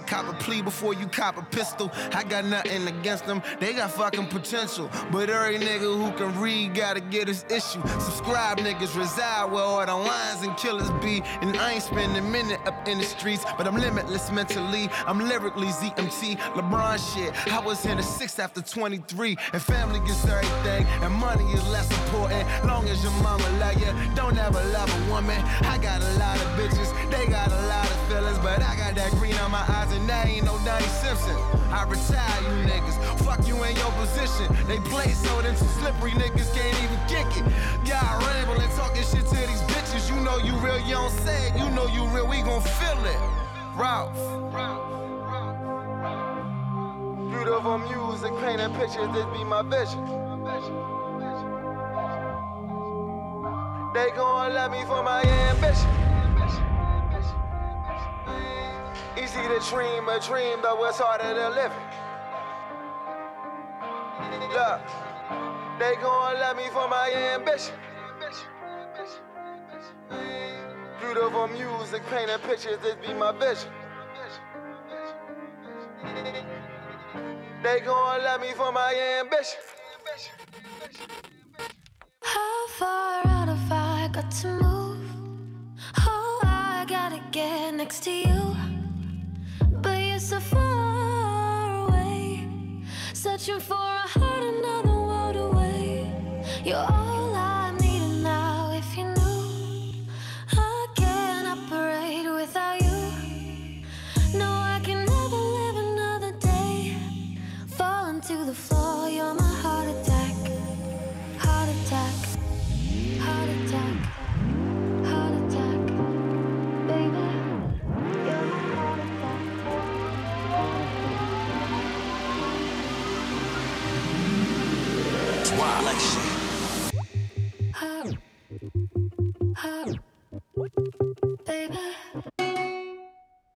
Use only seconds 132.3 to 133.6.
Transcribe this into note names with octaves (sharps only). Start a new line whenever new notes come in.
F#4
F#4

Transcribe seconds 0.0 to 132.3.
cop a plea before you cop a pistol. I got nothing against them, they got fucking potential. But every nigga who can read gotta get his issue. Subscribe niggas reside where all the lines and killers be. And I ain't spending a minute up in the streets, but I'm limitless mentally. I'm lyrically ZMT, LeBron shit. I was in the six after 23, and family gets everything, and money is less important. Long as your mama love you, don't ever love a woman. I got a lot of bitches, they got a lot of feelings, but I got that green on my eyes, and that ain't no Donnie Simpson. I retire you niggas, fuck you in your position. They play so them some slippery niggas can't even kick it. Y'all rambling, talking shit to these bitches. You know you real, you don't say it. You know you real, we gon' feel it. Ralph. Beautiful music, painting pictures, this be my vision. They gon' love me for my ambition. Easy to dream a dream, though it's harder to live it. Look, they gon' love me for my ambition. Beautiful music, painting pictures, this be my vision. They gon' love me for my ambition. How far out have I got to move? Oh, I gotta get next to you. So far away. Searching for a heart another world away. You're all Baby,